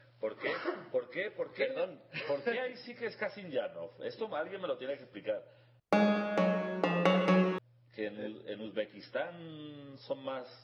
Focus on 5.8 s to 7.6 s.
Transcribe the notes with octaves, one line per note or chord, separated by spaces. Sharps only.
G#3
F#3
F3
F#3
F#3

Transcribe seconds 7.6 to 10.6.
Que en, en Uzbekistán son más